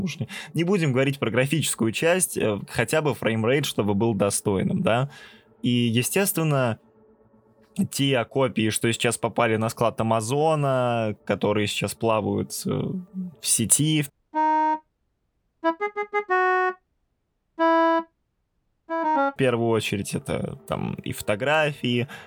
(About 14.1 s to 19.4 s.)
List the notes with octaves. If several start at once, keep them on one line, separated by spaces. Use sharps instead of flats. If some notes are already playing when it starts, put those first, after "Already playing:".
D#4
E4
G#4
G#4
G#4
F#4
E4
E4
D#4
C#4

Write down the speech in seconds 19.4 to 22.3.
первую очередь, это там и фотографии,